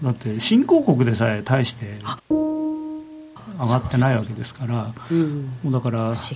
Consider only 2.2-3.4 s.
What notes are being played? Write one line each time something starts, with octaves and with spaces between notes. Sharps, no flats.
D#4